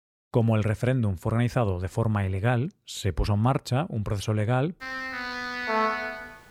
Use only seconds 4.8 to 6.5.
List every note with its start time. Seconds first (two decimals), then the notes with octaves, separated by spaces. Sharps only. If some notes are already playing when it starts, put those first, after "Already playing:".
Already playing: C4
5.13 B3
5.68 A3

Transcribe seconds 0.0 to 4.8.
Como el referéndum fue organizado de forma ilegal, se puso en marcha un proceso legal